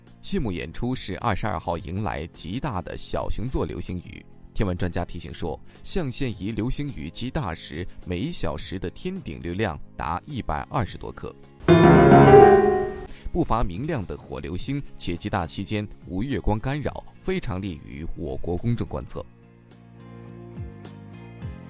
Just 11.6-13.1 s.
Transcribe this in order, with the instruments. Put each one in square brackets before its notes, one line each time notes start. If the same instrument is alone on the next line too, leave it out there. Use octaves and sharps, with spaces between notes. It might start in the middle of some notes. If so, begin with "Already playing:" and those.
[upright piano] E3 [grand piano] F4
[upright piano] C#2
C#3
C#2
[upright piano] G#3 [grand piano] G4
[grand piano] F#4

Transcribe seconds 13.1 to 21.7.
不乏明亮的火流星，且极大期间无月光干扰，非常利于我国公众观测。